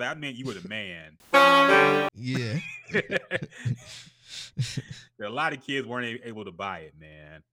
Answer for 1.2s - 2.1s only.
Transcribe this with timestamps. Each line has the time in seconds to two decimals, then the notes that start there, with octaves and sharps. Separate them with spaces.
1.34 F3 C#4
1.69 D3 G3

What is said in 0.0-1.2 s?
that meant you were the man.